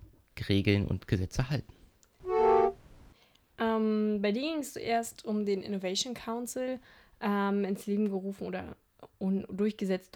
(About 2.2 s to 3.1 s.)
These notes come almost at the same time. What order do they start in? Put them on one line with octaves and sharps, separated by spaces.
F#4 A4 A#3 G4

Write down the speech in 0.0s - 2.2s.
Regeln und Gesetze halten?